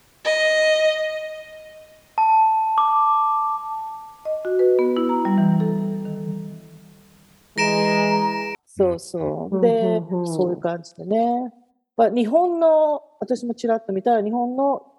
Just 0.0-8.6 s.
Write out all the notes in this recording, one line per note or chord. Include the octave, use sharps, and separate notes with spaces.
D#5
A5
D6
D#5
F#4
B4
B3
E4
A#5
G3
E3
A4
D#3
E3 G#3 A#5 A#6 D7 E7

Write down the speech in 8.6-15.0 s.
そうそうう。んでうんうん、そういう感じでね。まあ、日本の、私もちらっと見たら、日本の